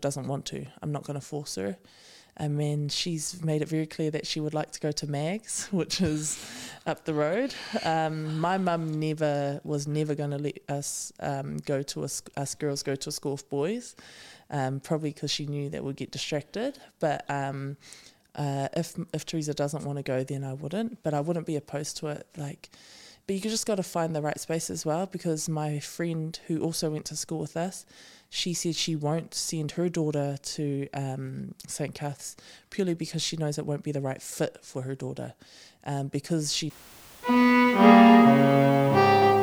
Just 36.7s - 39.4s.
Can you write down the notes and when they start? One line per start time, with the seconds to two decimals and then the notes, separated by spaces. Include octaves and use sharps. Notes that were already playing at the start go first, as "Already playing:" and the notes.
37.26 B3 B4
37.76 G3 A#3 G#4
38.23 C#3
38.91 G#2 G4